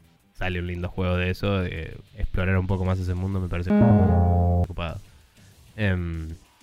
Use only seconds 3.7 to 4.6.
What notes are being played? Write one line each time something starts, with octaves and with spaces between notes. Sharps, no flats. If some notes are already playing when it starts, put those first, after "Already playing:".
Already playing: G#3
A#2
G#2
F#2
F2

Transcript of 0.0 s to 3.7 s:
sale un lindo juego de eso, de explorar un poco más ese mundo me parece